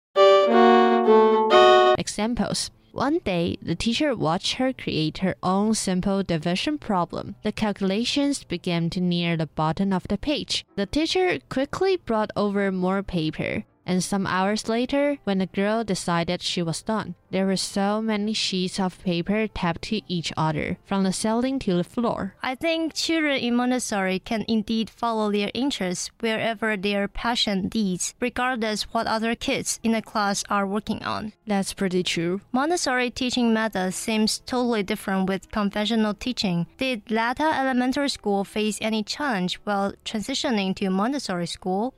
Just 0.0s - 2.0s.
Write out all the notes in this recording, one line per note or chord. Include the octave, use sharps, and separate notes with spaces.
G4 D5
A#3 F#4
A3 A4
F#4 D#5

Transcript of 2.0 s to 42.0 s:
examples. One day, the teacher watched her create her own simple division problem. The calculations began to near the bottom of the page. The teacher quickly brought over more paper. And some hours later, when the girl decided she was done, there were so many sheets of paper taped to each other, from the ceiling to the floor. I think children in Montessori can indeed follow their interests wherever their passion leads, regardless what other kids in the class are working on. That's pretty true. Montessori teaching method seems totally different with conventional teaching. Did Latta Elementary School face any challenge while transitioning to Montessori school?